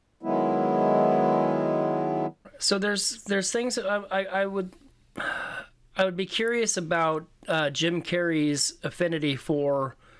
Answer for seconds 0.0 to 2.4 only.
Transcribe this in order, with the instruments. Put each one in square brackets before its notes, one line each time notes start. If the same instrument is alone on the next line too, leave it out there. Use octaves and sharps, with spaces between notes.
[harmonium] D#3 F#3 G#3 B3 E4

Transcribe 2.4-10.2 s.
So there's there's things that I, I, I would I would be curious about uh, Jim Carrey's affinity for